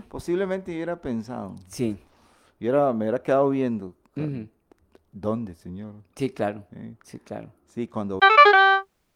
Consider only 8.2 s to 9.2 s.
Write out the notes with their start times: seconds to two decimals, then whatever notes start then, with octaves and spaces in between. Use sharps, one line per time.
8.22 G4
8.29 A4
8.37 D5
8.45 G#4
8.53 G4